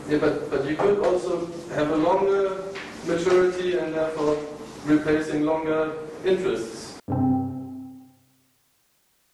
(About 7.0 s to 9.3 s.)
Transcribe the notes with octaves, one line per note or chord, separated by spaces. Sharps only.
G2 C3 C4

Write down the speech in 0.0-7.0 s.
yeah, but, but you could also have a longer maturity and therefore replacing longer interests.